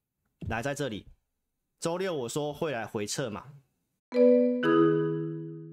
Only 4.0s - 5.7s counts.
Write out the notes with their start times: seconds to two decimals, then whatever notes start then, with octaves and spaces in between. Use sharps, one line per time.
4.12 B3 B4 D5
4.63 D#3 E4 G#4 B5 D#6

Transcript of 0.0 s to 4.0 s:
来，在这里。周六我说会来回撤嘛，